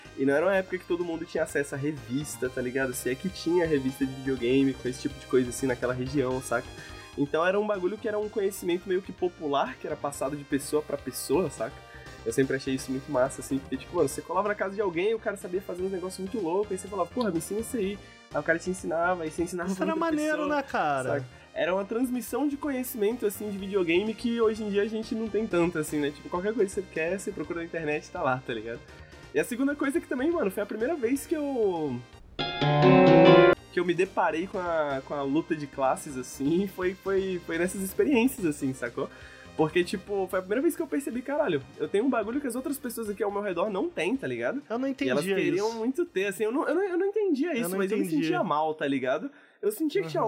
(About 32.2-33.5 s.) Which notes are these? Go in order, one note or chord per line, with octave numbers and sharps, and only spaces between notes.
F5 G#5
D3
F#3 C4
E3 F#3
F4 B4 C#5 D5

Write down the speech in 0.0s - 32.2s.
E não era uma época que todo mundo tinha acesso a revista, tá ligado? Se é que tinha revista de videogame com esse tipo de coisa, assim, naquela região, saca? Então era um bagulho que era um conhecimento meio que popular, que era passado de pessoa pra pessoa, saca? Eu sempre achei isso muito massa, assim, porque, tipo, mano, você colava na casa de alguém e o cara sabia fazer uns negócios muito loucos, aí você falava, porra, me ensina isso aí. Aí o cara te ensinava, aí você ensinava Isso era maneiro, pessoa, né, cara? saca? Era uma transmissão de conhecimento, assim, de videogame que hoje em dia a gente não tem tanto, assim, né? Tipo, qualquer coisa que você quer, você procura na internet tá lá, tá ligado? E a segunda coisa que também, mano, foi a primeira vez que eu